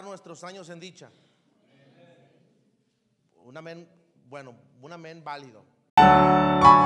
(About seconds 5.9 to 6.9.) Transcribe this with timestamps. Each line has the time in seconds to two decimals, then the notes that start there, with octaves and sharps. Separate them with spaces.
5.97 D2 D3 F#3 F#5 A5
6.61 C#6
6.64 G#5 B5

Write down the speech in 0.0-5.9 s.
nuestros años en dicha? Un amén, bueno, un amén válido,